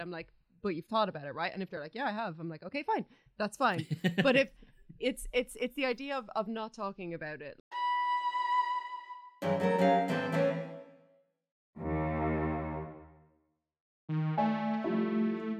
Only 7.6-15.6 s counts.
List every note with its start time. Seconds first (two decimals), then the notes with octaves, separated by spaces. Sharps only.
7.72 B5
9.42 G2 D#3 E3 F#3 G#3
9.60 F#3 A3 C4 A#4
9.78 F#3 C#4 D#4 G4 A#4 F5
10.08 A2 E3 C4 D4 A4
10.32 E3 A3 A#3 C4 C#4
11.77 D#2
14.09 D#3
14.37 A3 D5 E5 G#5
14.84 F3 G3 E4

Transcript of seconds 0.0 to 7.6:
I'm like, but you've thought about it, right? And if they're like, yeah, I have, I'm like, okay, fine, that's fine. but if it's it's it's the idea of, of not talking about it.